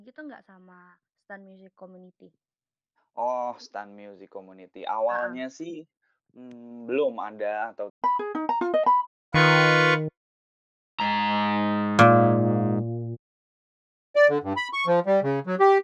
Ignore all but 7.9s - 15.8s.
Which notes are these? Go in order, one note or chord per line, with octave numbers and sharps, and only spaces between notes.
B5
G#4
D#4
A#5
F4
D#5
B5
D#3 F4 B4 C#6
G#2 A#5
A#2
D5
D3
G2
B5
C#6
F3
G3
C#3
F#3
G4